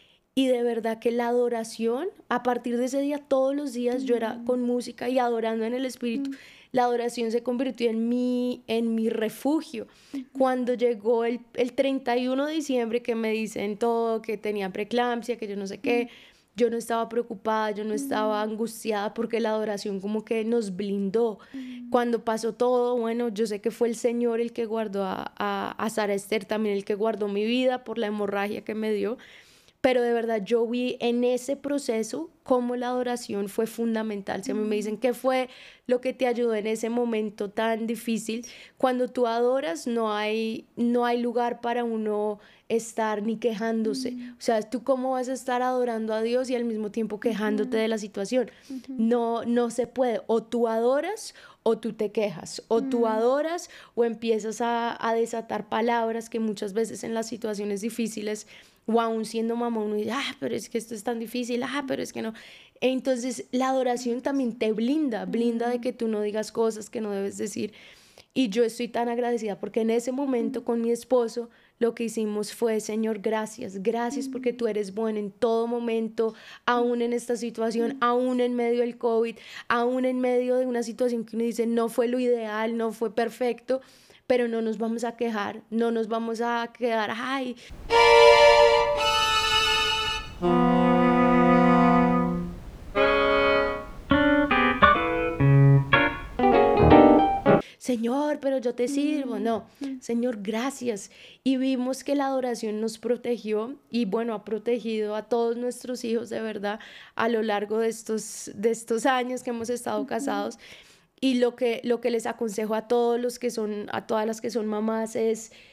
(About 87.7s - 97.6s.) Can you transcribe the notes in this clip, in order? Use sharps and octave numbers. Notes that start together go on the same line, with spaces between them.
A#4 D5 F5 A5 B5
A4 D#6 E6 F#6
F3 B3
B2 G#3 C#4 D#5
C#4 D4
B3 C4 G4 G#4
G#3 D5 C#6 D6 F#6
E4 A4 B4 F5
C#3
C#4 D4 F4 A#4 C#5
B3 G4
A#3 C#4 F#4 G#4
D#2 A#2 G#4
A#3 B3 D4 D#4 G4 A4
G5
E3 G3 G#3 C#4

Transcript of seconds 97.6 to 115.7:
Señor, pero yo te sirvo. No, Señor, gracias. Y vimos que la adoración nos protegió y bueno, ha protegido a todos nuestros hijos de verdad a lo largo de estos, de estos años que hemos estado casados. Y lo que, lo que les aconsejo a todos los que son, a todas las que son mamás es,